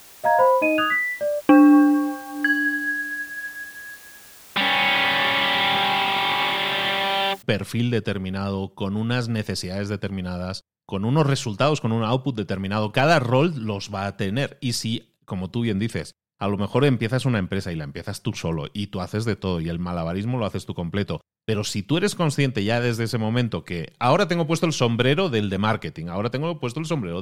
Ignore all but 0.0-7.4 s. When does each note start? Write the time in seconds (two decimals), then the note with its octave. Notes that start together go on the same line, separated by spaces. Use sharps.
0.24 D#5 F5 A#5 G#6
0.39 C5 B5
0.62 D#4 D#5 D#7
0.78 D#6 F#6 G#6 F7
0.90 B6
1.21 D5
1.49 D4
2.44 G#6
4.57 G3 C#4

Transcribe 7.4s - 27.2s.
perfil determinado, con unas necesidades determinadas, con unos resultados, con un output determinado, cada rol los va a tener. Y si, como tú bien dices, a lo mejor empiezas una empresa y la empiezas tú solo y tú haces de todo y el malabarismo lo haces tú completo. Pero si tú eres consciente ya desde ese momento que ahora tengo puesto el sombrero del de marketing, ahora tengo puesto el sombrero